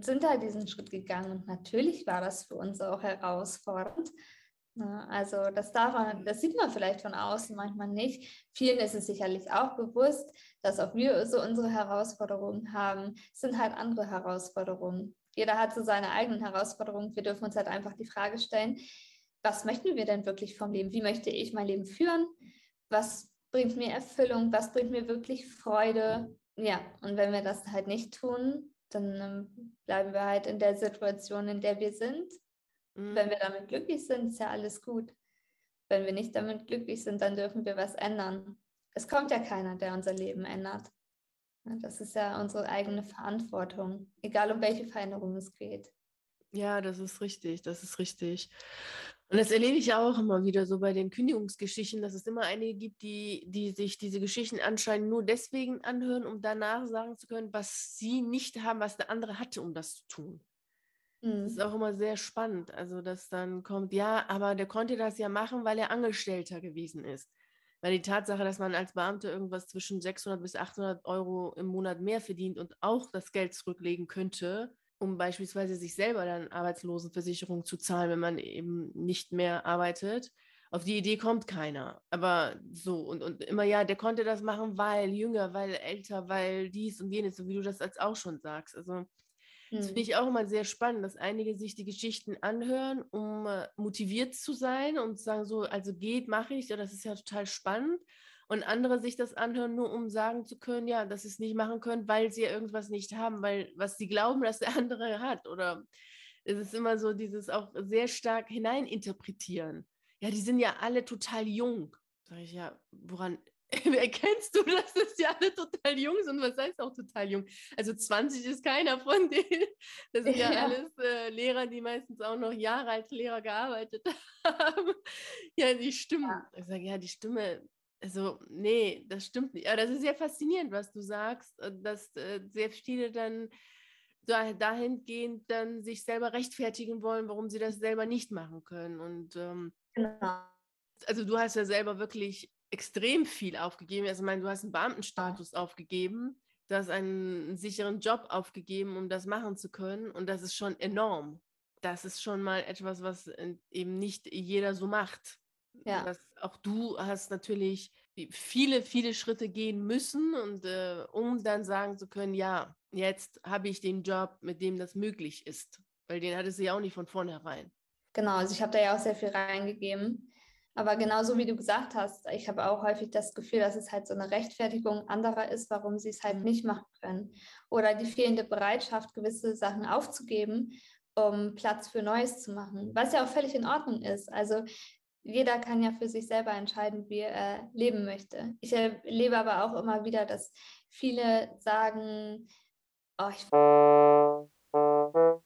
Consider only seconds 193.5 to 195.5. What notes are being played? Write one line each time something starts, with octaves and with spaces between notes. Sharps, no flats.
D3
D3
E3